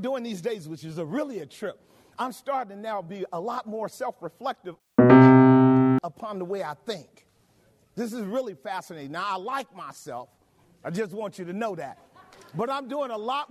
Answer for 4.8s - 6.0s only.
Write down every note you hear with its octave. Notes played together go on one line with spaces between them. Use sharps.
B2
C3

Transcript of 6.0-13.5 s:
upon the way I think. This is really fascinating. Now, I like myself. I just want you to know that. But I'm doing a lot